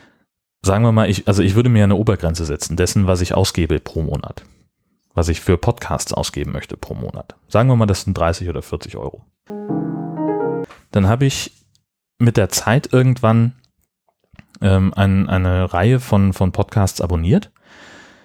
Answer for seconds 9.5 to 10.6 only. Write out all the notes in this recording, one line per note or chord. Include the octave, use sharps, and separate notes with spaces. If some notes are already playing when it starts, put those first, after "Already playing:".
Already playing: G#3
D#2 C#3 E3
D#4
G#4
C#3 F3 A#4